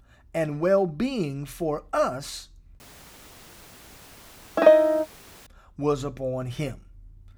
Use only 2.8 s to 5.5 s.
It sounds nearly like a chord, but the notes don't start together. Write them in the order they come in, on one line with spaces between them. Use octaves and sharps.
E4 D#4 D#5